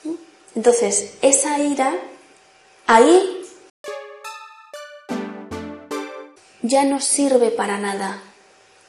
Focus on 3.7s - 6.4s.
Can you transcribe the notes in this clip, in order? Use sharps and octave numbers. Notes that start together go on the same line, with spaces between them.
G#4 C#5 D5
A5 D#6 E6
D5 F#6
G3 A3 B3 D4 G4
F2 A3 D4
D4 G4 A4 C5 D6